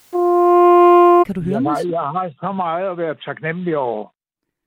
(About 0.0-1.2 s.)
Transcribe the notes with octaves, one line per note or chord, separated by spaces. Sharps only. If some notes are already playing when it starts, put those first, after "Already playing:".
F4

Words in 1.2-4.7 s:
Kan du høre Jeg mig? har, jeg har så meget at være taknemmelig over.